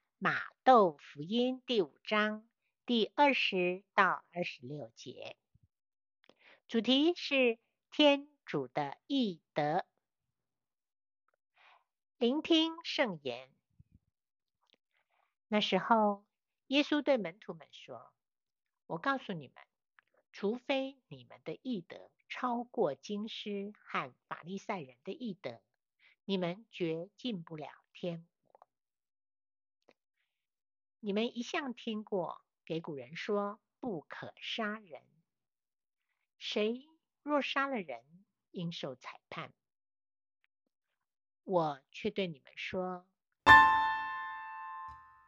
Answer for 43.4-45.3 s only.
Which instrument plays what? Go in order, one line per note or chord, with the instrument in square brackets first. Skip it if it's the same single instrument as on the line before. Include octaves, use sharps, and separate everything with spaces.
[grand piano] A5 C6 A6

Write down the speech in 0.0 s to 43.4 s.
马窦福音第五章第二十到二十六节，主题是天主的义德。聆听圣言。那时候，耶稣对门徒们说。我告诉你们，除非你们的义德超过经师和法利赛人的义德，你们绝进不了天国。你们一向听过给古人说不可杀人，谁若杀了人，应受裁判。我却对你们说，